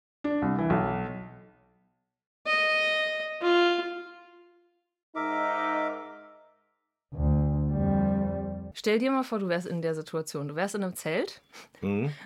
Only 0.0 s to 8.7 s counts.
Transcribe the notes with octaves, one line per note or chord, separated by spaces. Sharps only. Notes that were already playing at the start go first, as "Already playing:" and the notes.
D4
C2
E3
B1
D#5
F4
G#2 D#4 A#4 E5 D6
D2
F2 G3